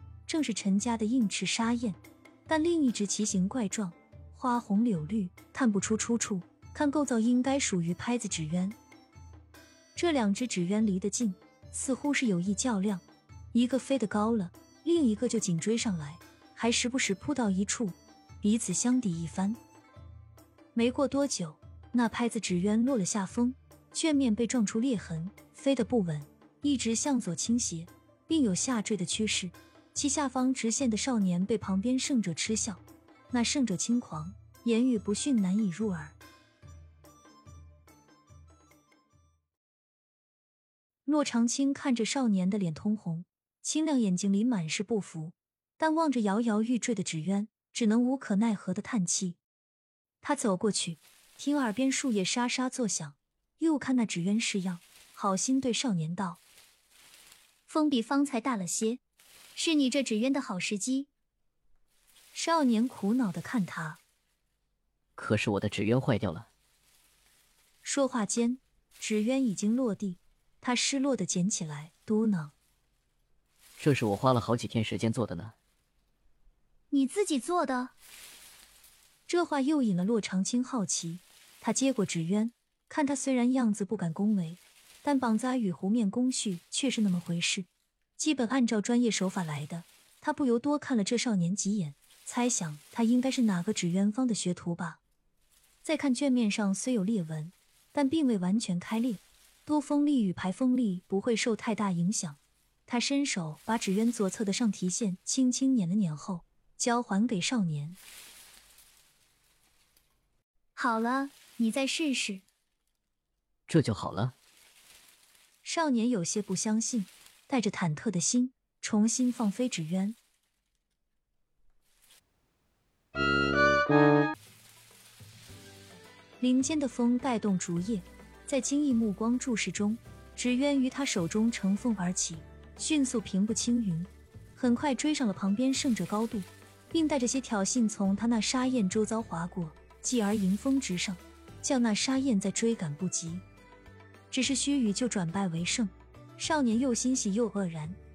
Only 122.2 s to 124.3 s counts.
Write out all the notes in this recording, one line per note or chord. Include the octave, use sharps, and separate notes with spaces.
C#2 E5 F6
D5 F#6
D3 D#4 G#5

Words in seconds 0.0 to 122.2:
正是陈家的硬翅沙燕。但另一只奇形怪状，花红柳绿，看不出出处，看构造应该属于拍子纸鸢。这两只纸鸢离得近，似乎是有意较量，一个飞得高了，另一个就紧追上来，还时不时扑到一处，彼此相抵一番。没过多久，那拍子纸鸢落了下风，卷面被撞出裂痕，飞得不稳，一直向左倾斜，并有下坠的趋势。其下方直线的少年被旁边胜者嗤笑，那胜者轻狂，言语不逊，难以入耳。骆长青看着少年的脸通红，清亮眼睛里满是不服，但望着摇摇欲坠的纸鸢，只能无可奈何的叹气。他走过去，听耳边树叶沙沙作响，又看那纸鸢式样，好心对少年道：“风比方才大了些，是你这纸鸢的好时机。”少年苦恼的看他，可是我的纸鸢坏掉了。说话间，纸鸢已经落地，他失落的捡起来，嘟囔：“这是我花了好几天时间做的呢。”你自己做的？这话又引了洛长青好奇。他接过纸鸢，看他虽然样子不敢恭维，但绑扎与湖面工序却是那么回事，基本按照专业手法来的。他不由多看了这少年几眼。猜想他应该是哪个纸鸢坊的学徒吧。再看卷面上虽有裂纹，但并未完全开裂，多锋利与排锋利不会受太大影响。他伸手把纸鸢左侧的上提线轻轻捻了捻后，交还给少年。好了，你再试试。这就好了。少年有些不相信，带着忐忑的心重新放飞纸鸢。